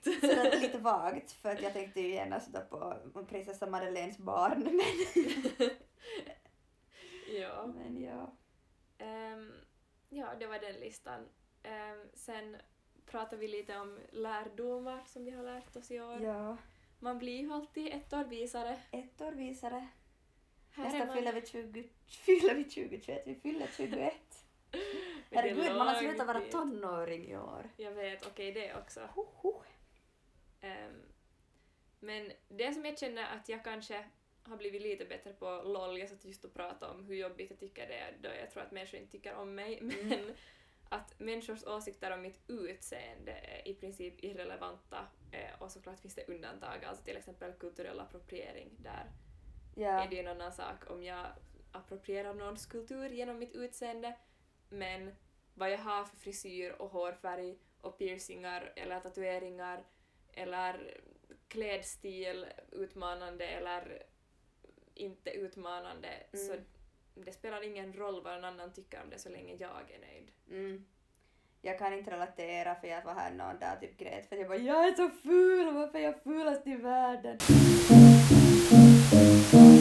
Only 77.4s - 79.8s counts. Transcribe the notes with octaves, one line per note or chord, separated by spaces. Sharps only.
C#2
C#3 A#3
C#2
C#3 A#3
G#2
D#3 A#3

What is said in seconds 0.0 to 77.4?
Så det är lite vagt för att jag tänkte ju genast då på prinsessa Madeleines barn. Men, ja. men ja. Ehm, ja, det var den listan. Ehm, sen pratar vi lite om lärdomar som vi har lärt oss i år. ja. Man blir ju alltid ett år visare. Ett år visare. Här är Nästa man- fyller vi 20, fyller vi 2021, vi fyller 21. Men det är Herregud, man har slutat vara tonåring i år. Jag vet, okej det också. Ho, ho. Ehm, men det som jag känner att jag kanske har blivit lite bättre på LOL. Jag satt just och pratade om hur jobbigt jag tycker det är då jag tror att människor inte tycker om mig. Men att människors åsikter om mitt utseende är i princip irrelevanta. Eh, och såklart finns det undantag, alltså till exempel kulturell appropriering. Där Ja. är det ju en annan sak om jag approprierar någons kultur genom mitt utseende. Men vad jag har för frisyr och hårfärg och piercingar eller tatueringar eller klädstil, utmanande eller inte utmanande, Mm. så det spelar ingen roll vad någon annan tycker om det så länge jag är nöjd. Mm. Jag kan inte relatera för jag var här någon dag typ grät för jag bara jag är så ful, varför är jag fulast i världen?